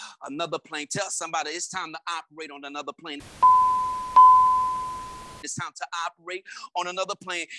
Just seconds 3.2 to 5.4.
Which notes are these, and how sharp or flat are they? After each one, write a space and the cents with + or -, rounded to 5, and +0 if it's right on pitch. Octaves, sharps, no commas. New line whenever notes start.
B5 +40
B5 +45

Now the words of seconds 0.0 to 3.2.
another plane. Tell somebody it's time to operate on another plane.